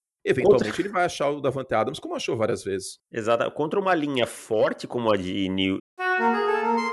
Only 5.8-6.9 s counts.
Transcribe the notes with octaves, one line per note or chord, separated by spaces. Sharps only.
F#4
A#3
G#4
A4
A#3
C6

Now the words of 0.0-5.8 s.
eventualmente Contra... ele vai achar o Davante Adams como achou várias vezes. Exato. Contra uma linha forte como a de, New...